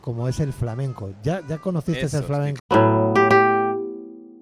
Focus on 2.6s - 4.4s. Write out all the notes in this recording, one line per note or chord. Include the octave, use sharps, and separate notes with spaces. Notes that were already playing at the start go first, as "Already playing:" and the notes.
A2 F#3 B3
G4
G4